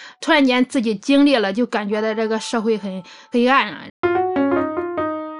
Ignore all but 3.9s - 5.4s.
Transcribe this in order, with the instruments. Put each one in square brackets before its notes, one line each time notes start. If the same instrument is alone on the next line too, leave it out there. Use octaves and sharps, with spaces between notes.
[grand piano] F4
F#4
C#4
F4
D#4
F4
D#4